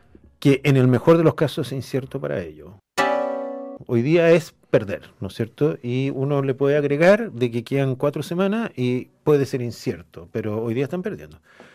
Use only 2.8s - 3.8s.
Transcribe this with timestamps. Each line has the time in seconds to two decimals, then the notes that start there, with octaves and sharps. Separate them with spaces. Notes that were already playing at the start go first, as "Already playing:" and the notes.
2.98 B3 C#4 G4 D5 E5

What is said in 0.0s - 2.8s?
que en el mejor de los casos es incierto para ellos.